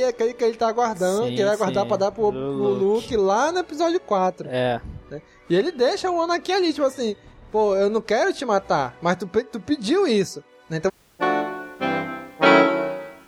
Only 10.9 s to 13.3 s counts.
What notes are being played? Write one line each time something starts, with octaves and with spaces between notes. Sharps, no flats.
F3 A3 D4 F#4
G2 E3 G3 C4
D#3 F#3 A3 C#4 E4